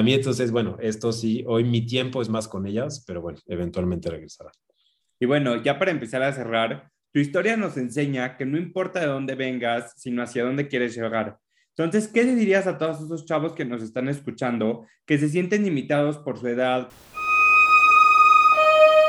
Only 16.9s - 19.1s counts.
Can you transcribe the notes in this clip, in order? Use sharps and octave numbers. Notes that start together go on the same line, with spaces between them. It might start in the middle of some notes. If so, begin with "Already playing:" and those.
D#6
D#5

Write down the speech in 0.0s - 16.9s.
mí, entonces, bueno, esto sí, hoy mi tiempo es más con ellas, pero bueno, eventualmente regresará. Y bueno, ya para empezar a cerrar, tu historia nos enseña que no importa de dónde vengas, sino hacia dónde quieres llegar. Entonces, ¿qué le dirías a todos esos chavos que nos están escuchando, que se sienten limitados por su edad,